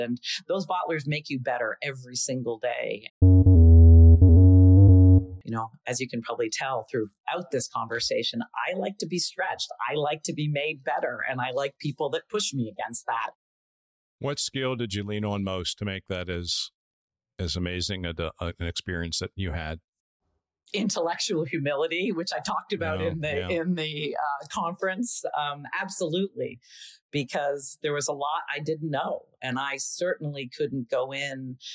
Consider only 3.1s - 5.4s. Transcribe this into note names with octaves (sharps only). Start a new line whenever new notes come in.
F#2
F#2
E2
F#2
E2
F#2
G2
F#2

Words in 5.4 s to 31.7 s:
You know, as you can probably tell throughout this conversation, I like to be stretched. I like to be made better. And I like people that push me against that. What skill did you lean on most to make that as as amazing a, a, an experience that you had? Intellectual humility, which I talked about in the yeah. in the uh, conference, um, absolutely, because there was a lot I didn't know, and I certainly couldn't go in,